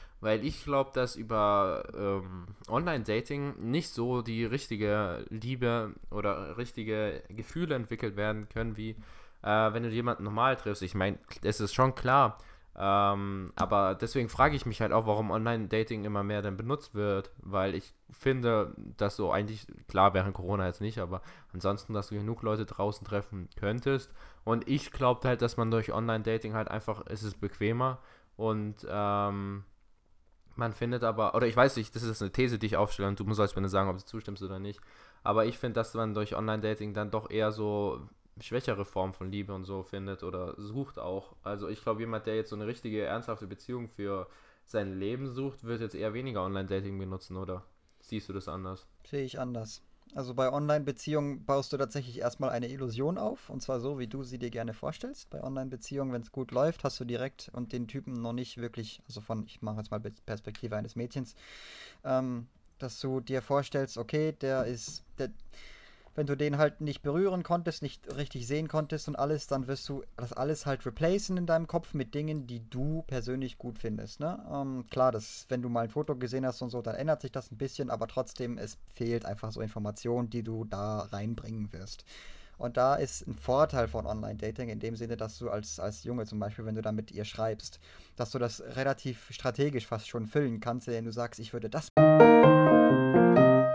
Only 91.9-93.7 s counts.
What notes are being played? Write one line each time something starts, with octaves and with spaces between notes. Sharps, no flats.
D#3 D#5
A#3 D#4 A#4
D#3 C5
A#3 D#4
C3
F3 A#3
C3 D#5